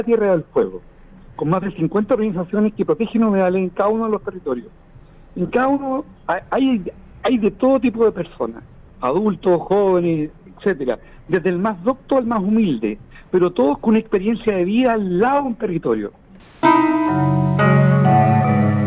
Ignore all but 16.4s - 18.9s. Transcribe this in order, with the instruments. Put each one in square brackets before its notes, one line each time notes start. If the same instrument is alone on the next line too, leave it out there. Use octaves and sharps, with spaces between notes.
[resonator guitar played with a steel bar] D#4 E4
[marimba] F#2 C#3 F#3
[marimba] C#3 [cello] F#3 [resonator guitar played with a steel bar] G#3
[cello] A2 [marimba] F#5
[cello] G#2 [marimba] B2